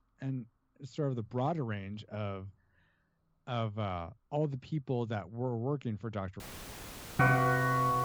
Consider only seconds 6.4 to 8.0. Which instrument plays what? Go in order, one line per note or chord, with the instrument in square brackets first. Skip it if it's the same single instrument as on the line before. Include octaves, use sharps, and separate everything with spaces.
[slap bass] C3 [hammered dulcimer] F#4 B4 F5